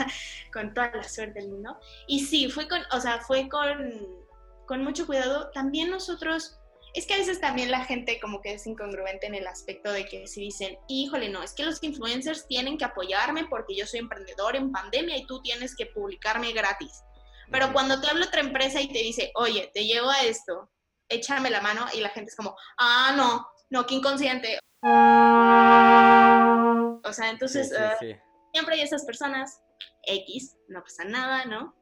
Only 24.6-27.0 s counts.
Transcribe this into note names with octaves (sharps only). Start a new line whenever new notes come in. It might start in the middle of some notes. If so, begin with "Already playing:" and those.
A#3 G#5
G4